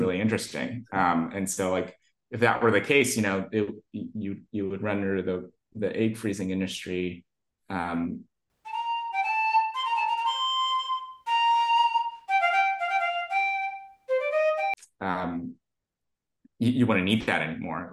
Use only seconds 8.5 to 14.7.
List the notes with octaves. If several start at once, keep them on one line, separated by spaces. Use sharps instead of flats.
A5
A#5
G5
A5
C6
A#5
A5
A#5
A#5
C6
A#5
G5
F5
G5
F5
G5
F5
G5
C5
D5
D#5
G5